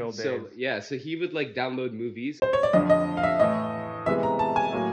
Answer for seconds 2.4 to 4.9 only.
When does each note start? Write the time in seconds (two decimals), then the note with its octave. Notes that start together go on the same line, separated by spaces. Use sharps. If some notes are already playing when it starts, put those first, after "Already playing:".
2.42 C5
2.53 C#5
2.63 D5
2.73 F2 D3 F3 D#5
2.90 D#5
3.17 F5
3.23 E5
3.40 A2 E3 A3 D#5
4.06 C3 E3 G#3 B3 E5
4.23 A#5
4.39 A5
4.56 G#5
4.72 A2 F#3 A#3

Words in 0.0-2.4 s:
good old so yeah, so he would like download movies